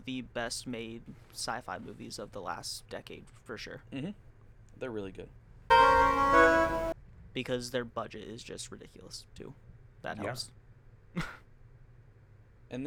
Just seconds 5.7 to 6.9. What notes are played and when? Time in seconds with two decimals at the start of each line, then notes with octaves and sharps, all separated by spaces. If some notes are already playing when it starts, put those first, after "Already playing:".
Already playing: A#4 C5
5.80 C#4
5.97 C#4
6.15 C#4
6.32 E4 B4 C#5